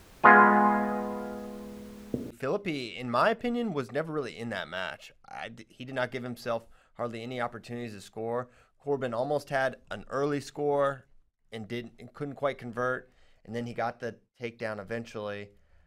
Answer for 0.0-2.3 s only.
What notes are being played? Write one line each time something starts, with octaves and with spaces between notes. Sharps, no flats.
G#3 B3 F4 G#5